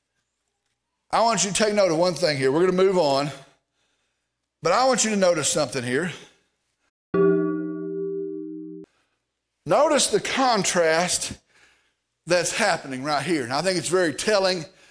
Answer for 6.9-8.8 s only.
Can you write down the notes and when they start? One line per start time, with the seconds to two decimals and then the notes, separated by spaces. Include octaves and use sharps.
7.14 F3 D#4 G4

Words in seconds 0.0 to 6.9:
I want you to take note of one thing here. We're going to move on, but I want you to notice something here.